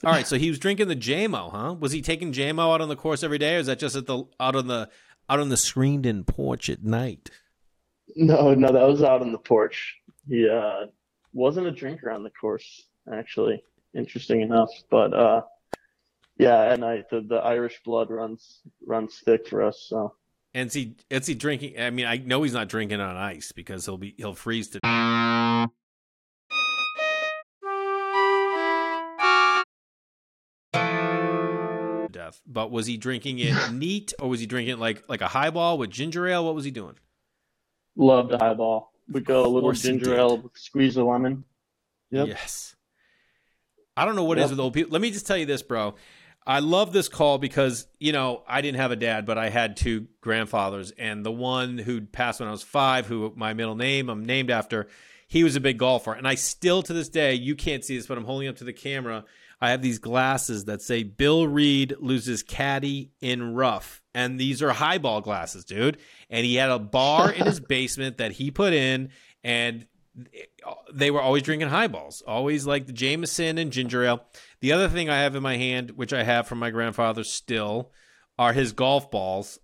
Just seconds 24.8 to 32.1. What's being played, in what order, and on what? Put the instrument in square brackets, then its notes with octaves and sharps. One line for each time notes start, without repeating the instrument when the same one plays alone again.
[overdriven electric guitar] A#2
[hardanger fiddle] D#6
D#5
[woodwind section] G4
[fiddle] B5
E4 B5
[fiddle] F#4 F6 [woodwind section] G#5 D6
[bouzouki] E3 F3 A3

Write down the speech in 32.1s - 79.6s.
death. But was he drinking it neat, or was he drinking it like like a highball with ginger ale? What was he doing? loved a highball. We go a little ginger ale, squeeze a lemon. Yep. Yes. I don't know what it is Yep. with old people. Let me just tell you this, bro. I love this call because, you know, I didn't have a dad, but I had two grandfathers. And the one who passed when I was five, who my middle name I'm named after, he was a big golfer. And I still, to this day, you can't see this, but I'm holding up to the camera. I have these glasses that say Bill Reed loses caddy in rough. And these are highball glasses, dude. And he had a bar in his basement that he put in, and they were always drinking highballs, always like the Jameson and ginger ale. The other thing I have in my hand, which I have from my grandfather still, are his golf balls.